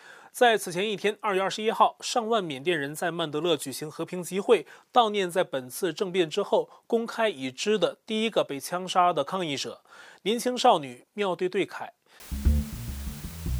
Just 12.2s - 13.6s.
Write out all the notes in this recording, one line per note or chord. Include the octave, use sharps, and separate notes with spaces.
C#2
D2
A3
A#1
C#2
D2
E2
B1